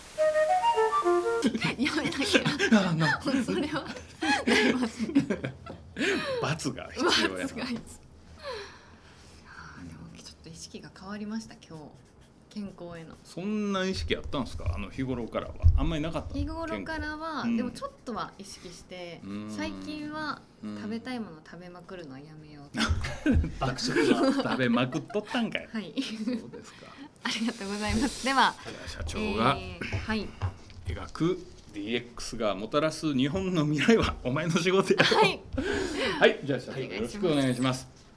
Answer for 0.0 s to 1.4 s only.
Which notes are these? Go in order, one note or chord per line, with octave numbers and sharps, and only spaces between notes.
D#5
D#5
F#5
A#5
A4
D6
F4
A#4